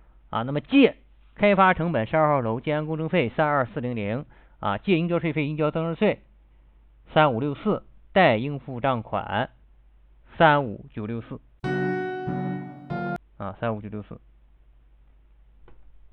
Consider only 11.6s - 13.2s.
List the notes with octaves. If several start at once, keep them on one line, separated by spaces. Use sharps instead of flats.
C#3 F#3 B3 D4 F#4
C#3 F#3 B3 D4
D3 F#3 A#3 F4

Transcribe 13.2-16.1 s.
啊，三五九六四。